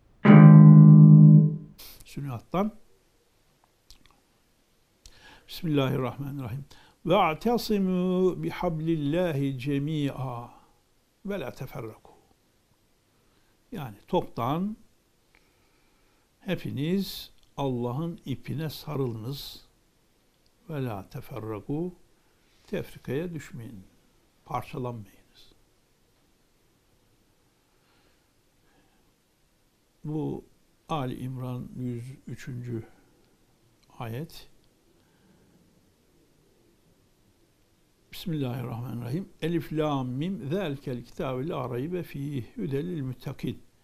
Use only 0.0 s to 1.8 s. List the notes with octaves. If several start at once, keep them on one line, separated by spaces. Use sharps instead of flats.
D3 D#3 F3 G3 G#3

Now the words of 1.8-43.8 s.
Sünnihattan. Bismillahirrahmanirrahim. Ve a'tasimu bihablillahi cemi'a ve la teferraku. Yani toptan hepiniz Allah'ın ipine sarılınız ve la teferraku tefrikaya düşmeyin. Parçalanmayın. Bu Ali İmran 103. ayet. Bismillahirrahmanirrahim. Elif lam mim zelkel kitabe la raybe fihi hudelil muttakin.